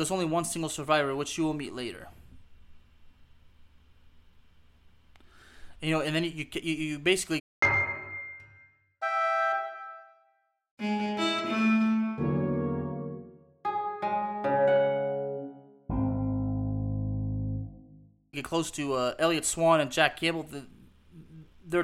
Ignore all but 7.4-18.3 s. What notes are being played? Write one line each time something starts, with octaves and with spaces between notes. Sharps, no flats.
C7
E5 G5
G#3
E4
A3
E2 D3 F#3 A#3 F#4 C#5
G#4
G#3
C#3
F#5
G#1 B2 C4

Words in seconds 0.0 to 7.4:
there's only one single survivor, which you will meet later. You know, and then you you, you basically